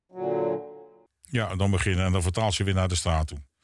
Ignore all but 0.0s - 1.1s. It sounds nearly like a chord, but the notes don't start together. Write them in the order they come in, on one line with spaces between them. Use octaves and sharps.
F#3 A#2 D3